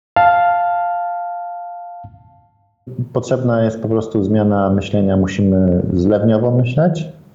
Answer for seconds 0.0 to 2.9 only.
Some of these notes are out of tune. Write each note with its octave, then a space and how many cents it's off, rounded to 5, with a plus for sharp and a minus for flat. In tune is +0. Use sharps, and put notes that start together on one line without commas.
F5 +0 A5 +0